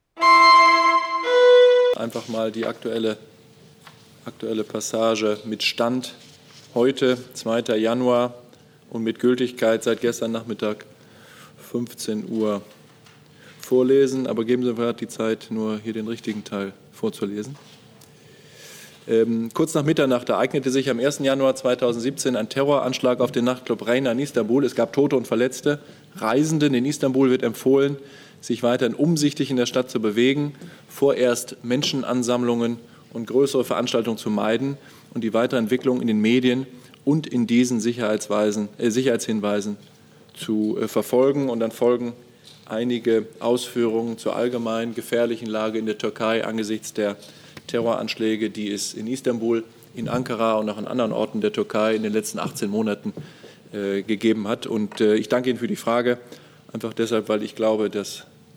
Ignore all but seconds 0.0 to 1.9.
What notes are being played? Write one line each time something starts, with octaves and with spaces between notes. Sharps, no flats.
E4 C6
B4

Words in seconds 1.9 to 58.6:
einfach mal die aktuelle, aktuelle Passage mit Stand heute, 2. Januar, und mit Gültigkeit seit gestern Nachmittag 15 Uhr vorlesen. Aber geben Sie mir die Zeit, nur hier den richtigen Teil vorzulesen. Ähm, kurz nach Mitternacht ereignete sich am 1. Januar 2017 ein Terroranschlag auf den Nachtclub Reina in Istanbul. Es gab Tote und Verletzte. Reisenden in Istanbul wird empfohlen, sich weiterhin umsichtig in der Stadt zu bewegen, vorerst Menschenansammlungen und größere Veranstaltungen zu meiden und die weitere Entwicklung in den Medien und in diesen Sicherheitsweisen, äh, Sicherheitshinweisen zu äh, verfolgen. Und dann folgen einige Ausführungen zur allgemein gefährlichen Lage in der Türkei angesichts der Terroranschläge, die es in Istanbul, in Ankara und auch an anderen Orten der Türkei in den letzten 18 Monaten äh, gegeben hat. Und äh, ich danke Ihnen für die Frage, einfach deshalb, weil ich glaube, dass